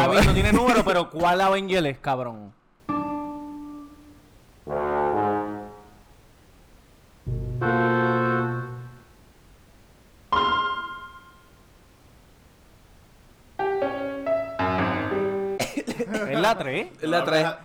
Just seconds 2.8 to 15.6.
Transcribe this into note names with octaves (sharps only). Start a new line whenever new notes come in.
D4
D2
G#2
G1 B2
A#3 F4 F#4 A4 C5
C6 F6
G4
C#4
E5
F#2
G#1
G3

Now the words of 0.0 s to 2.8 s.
Está bien, no tiene número, pero ¿cuál Avenger es, cabrón?